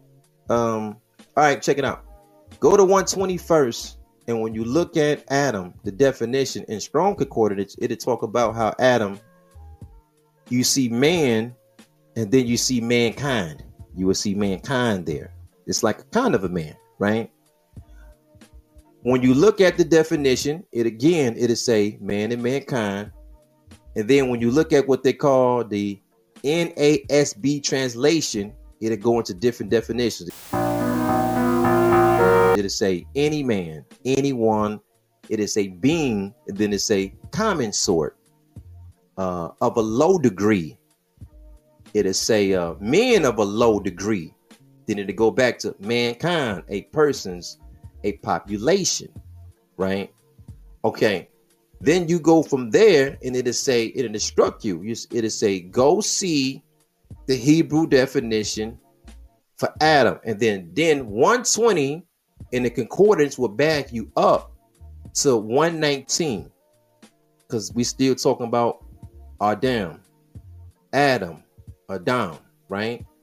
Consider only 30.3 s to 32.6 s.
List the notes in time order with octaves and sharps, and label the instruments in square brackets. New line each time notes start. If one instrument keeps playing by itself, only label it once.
[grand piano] A#1 [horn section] D4
[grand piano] B3
[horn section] D#4
[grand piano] A#1
[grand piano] B3 [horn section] F4
[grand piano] A#1
A#1
[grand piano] F#3 [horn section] A#4